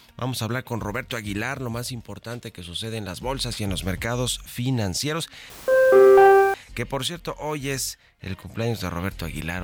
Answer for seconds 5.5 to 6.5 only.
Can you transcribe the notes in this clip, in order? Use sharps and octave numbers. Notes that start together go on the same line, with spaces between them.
C5
G4
G5